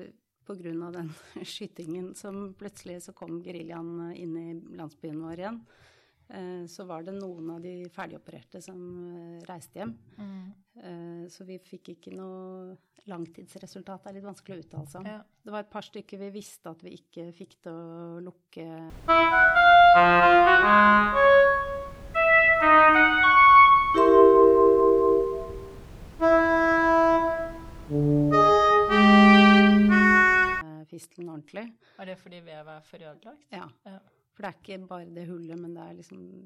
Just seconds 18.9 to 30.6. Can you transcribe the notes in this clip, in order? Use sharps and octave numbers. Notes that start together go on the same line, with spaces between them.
E4
F#5
F5
F3
F4
F#4
G#3
C#5
E5
D#4
F#5
C#6
E4 G4 A#4 E5 C6
E4
D3
G#4 D#5
G#3 G4
F#4